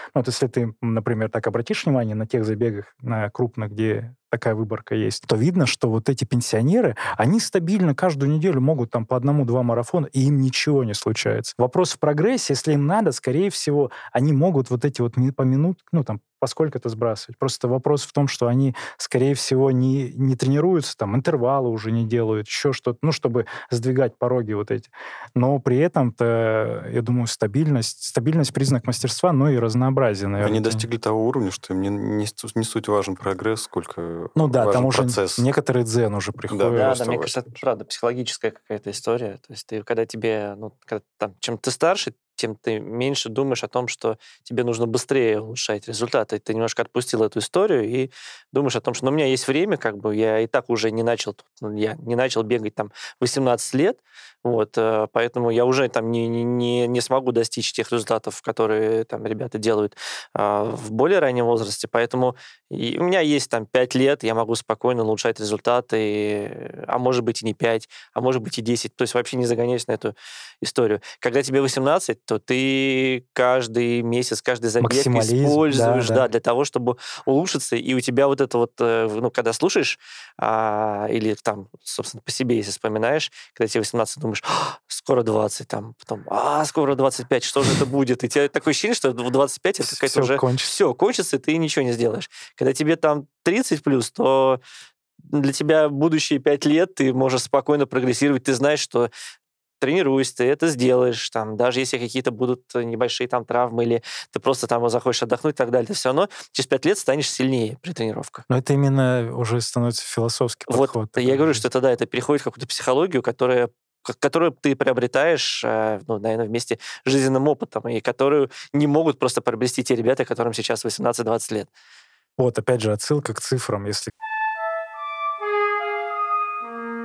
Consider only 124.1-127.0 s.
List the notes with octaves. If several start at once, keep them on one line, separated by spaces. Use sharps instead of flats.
A5
E5
D6
G#4
F5
D#6
A#3